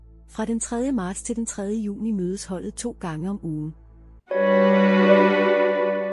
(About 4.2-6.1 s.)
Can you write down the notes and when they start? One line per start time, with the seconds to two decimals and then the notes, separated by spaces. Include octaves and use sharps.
4.31 G3 D4 F#4 B4 C#5
5.09 D5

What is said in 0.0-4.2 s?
Fra den 3. marts til den 3. juni mødes holdet to gange om ugen.